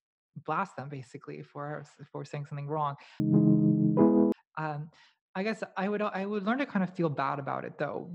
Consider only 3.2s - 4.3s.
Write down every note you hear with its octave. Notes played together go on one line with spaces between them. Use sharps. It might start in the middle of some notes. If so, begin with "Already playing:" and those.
Already playing: C#3 E3 G#3 D#4
C#3 E3 G#3 D#4
G#3 B3 E4 G#4 B4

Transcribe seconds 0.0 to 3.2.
blast them basically for, for saying something wrong.